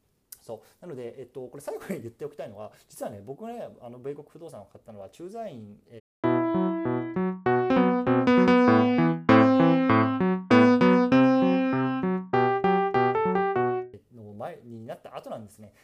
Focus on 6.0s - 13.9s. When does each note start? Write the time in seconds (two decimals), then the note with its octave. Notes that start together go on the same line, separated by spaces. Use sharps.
6.24 B2 E4
6.54 F#3
6.85 B2
7.16 F#3
7.46 B2 F#4
7.70 C4
7.76 F#3 B3
8.07 B2 C4
8.27 B3
8.37 F#3
8.48 B3
8.68 A2
8.98 E3
9.29 A2 C4
9.60 E3
9.89 A2
10.20 F#3
10.50 A2 B3
10.81 F#3 B3
11.12 C3 C4
11.42 F#3
11.73 C3
12.03 F#3
12.33 B2 G4
12.64 F#3 G4
12.94 B2 G4
13.15 A4
13.25 F#3
13.35 G4
13.56 B2 F#4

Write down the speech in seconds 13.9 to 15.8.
の前になった後なんですね。